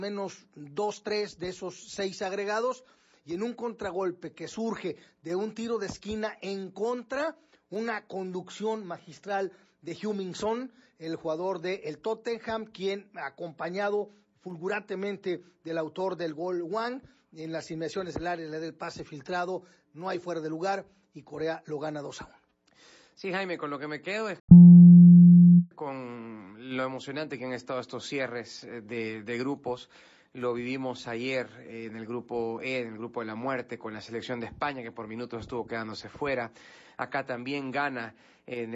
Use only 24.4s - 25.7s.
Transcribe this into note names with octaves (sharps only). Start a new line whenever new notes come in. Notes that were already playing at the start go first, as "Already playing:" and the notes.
F3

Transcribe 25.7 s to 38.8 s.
con lo emocionante que han estado estos cierres eh, de, de grupos. Lo vivimos ayer en el grupo E, en el grupo de la muerte, con la selección de España, que por minutos estuvo quedándose fuera. Acá también gana en